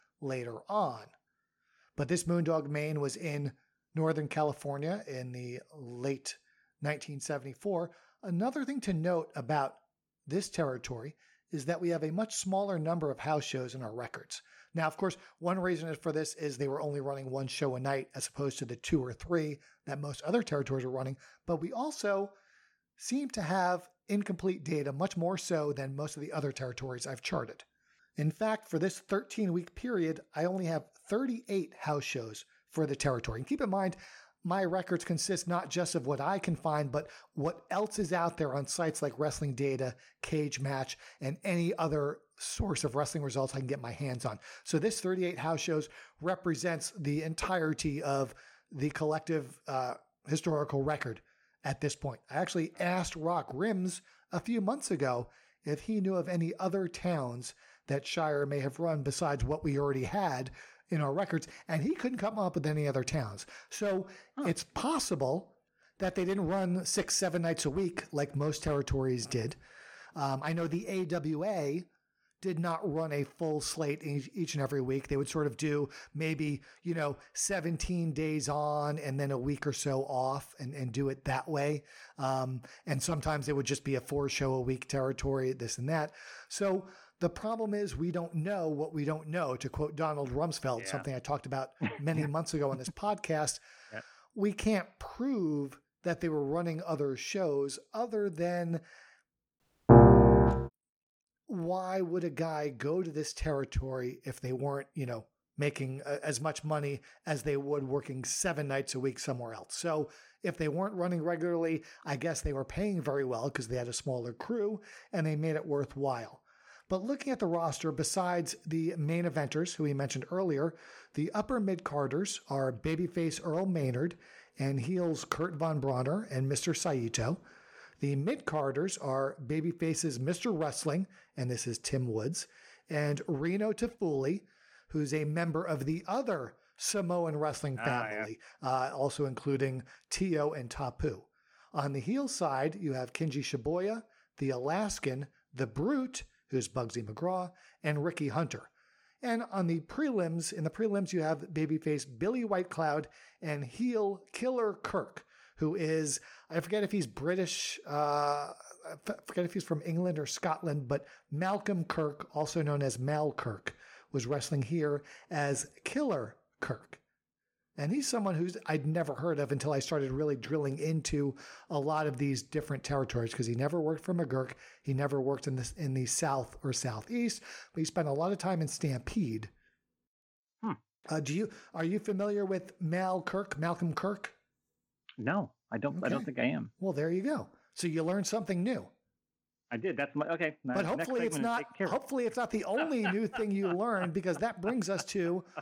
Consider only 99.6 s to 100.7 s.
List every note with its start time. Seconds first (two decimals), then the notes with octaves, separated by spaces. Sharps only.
99.89 C2 A#2 G3